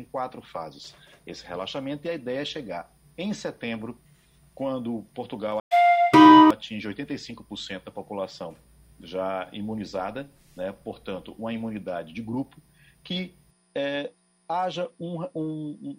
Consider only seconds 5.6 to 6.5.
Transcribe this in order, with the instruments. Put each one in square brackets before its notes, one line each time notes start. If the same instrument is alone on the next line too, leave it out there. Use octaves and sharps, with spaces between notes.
[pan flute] F5
[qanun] D#4 G4 [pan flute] B5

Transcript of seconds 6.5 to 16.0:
atinge 85% da população já imunizada, né, portanto, uma imunidade de grupo, que é, haja um, um,